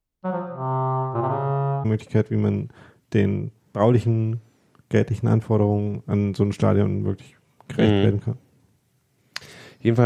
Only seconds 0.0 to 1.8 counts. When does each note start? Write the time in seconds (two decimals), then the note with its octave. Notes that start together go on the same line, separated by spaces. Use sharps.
0.24 F#3
0.32 F3
0.50 C3
1.14 A#2
1.22 C3
1.29 C#3